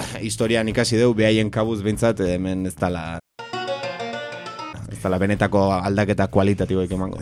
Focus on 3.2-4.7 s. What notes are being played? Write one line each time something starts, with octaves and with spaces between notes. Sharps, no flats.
A#4
F#4
C#4
F3
A#3
D4
F3
A4
D#4